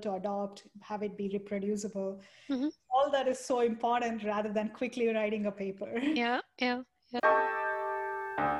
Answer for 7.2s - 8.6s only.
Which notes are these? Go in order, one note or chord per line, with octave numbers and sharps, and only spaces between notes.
G4 A4 D#5 C#6 E6
D2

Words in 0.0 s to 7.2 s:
to adopt have it be reproducible mm-hmm. all that is so important rather than quickly writing a paper Yeah, yeah, yeah.